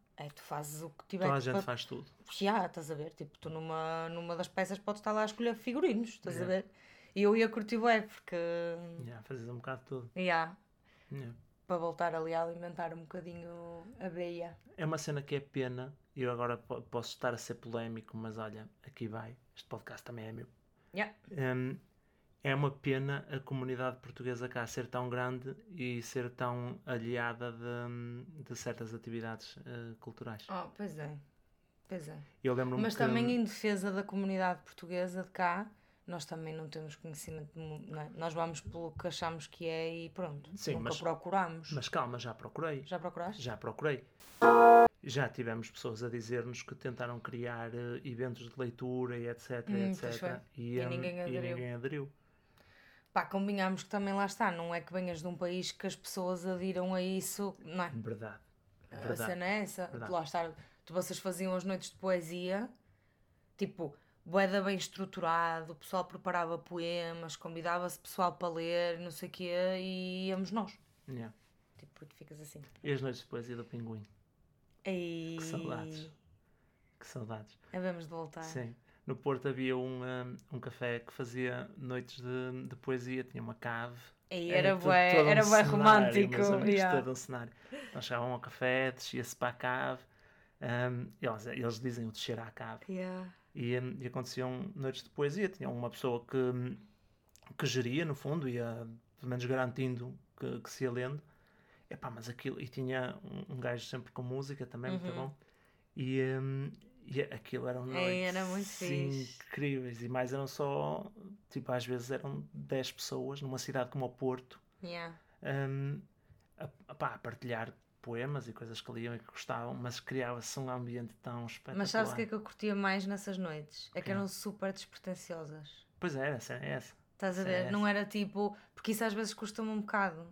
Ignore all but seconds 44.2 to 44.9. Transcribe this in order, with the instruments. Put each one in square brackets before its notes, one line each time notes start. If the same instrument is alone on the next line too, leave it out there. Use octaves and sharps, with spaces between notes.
[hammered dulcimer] A#3 F4 G#4 B4